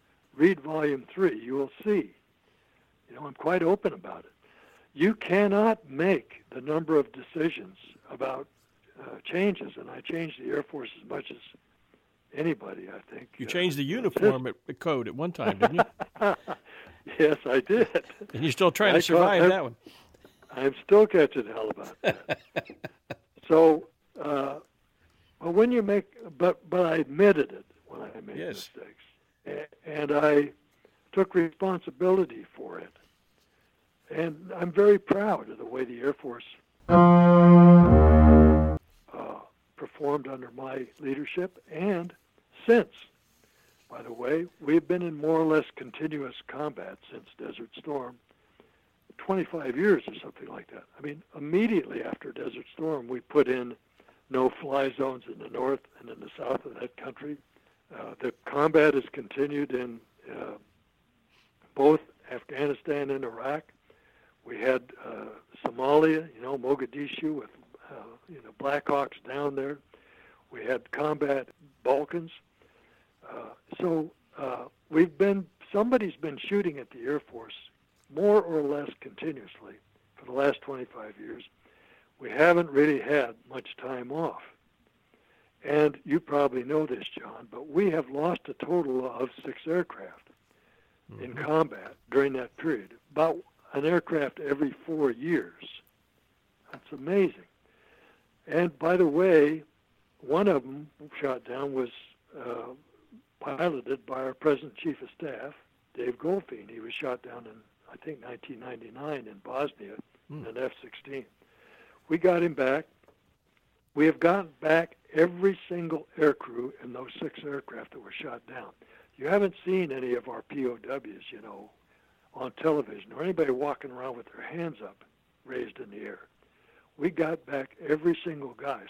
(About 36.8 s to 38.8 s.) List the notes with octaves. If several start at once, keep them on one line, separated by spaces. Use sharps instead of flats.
F3
D#2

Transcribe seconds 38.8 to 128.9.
uh, performed under my leadership and since. By the way, we've been in more or less continuous combat since Desert Storm, 25 years or something like that. I mean, immediately after Desert Storm, we put in no-fly zones in the north and in the south of that country. Uh, the combat has continued in uh, both Afghanistan and Iraq. We had uh, Somalia, you know, Mogadishu with uh, you know Blackhawks down there. We had combat Balkans. Uh, so uh, we've been somebody's been shooting at the Air Force more or less continuously for the last 25 years. We haven't really had much time off. And you probably know this, John, but we have lost a total of six aircraft mm-hmm. in combat during that period. About an aircraft every four years. That's amazing. And by the way, one of them shot down was uh, piloted by our present chief of staff, Dave Goldfein. He was shot down in, I think, 1999 in Bosnia mm. in an F-16. We got him back. We have gotten back every single aircrew in those six aircraft that were shot down. You haven't seen any of our POWs, you know, on television or anybody walking around with their hands up raised in the air. We got back every single guy.